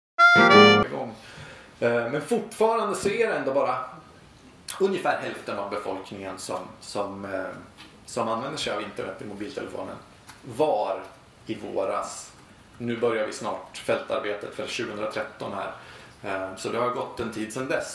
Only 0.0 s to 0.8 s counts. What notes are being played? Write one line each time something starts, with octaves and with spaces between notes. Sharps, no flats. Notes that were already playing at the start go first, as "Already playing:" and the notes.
F5
F3 A#3 G4
G#2 D4 D5